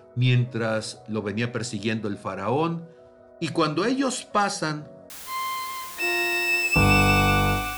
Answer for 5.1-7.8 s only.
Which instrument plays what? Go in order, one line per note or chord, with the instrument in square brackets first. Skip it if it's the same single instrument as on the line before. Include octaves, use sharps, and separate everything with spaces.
[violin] C6
[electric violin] F4 A#5 [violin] E7
[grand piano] G1 [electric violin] F#5 D6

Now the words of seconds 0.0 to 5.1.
mientras lo venía persiguiendo el faraón. Y cuando ellos pasan,